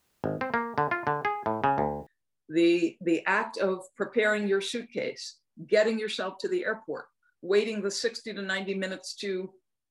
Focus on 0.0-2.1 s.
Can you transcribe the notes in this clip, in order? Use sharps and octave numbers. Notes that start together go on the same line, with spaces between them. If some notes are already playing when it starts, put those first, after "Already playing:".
G#1
C4
A#3
D3
F4
D3
G#4
A2
C#3
D2